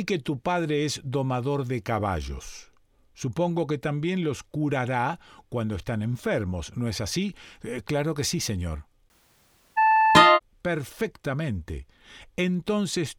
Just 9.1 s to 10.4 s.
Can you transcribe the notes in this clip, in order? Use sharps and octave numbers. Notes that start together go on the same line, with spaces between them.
A5
F4 D#5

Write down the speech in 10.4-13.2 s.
Perfectamente. Entonces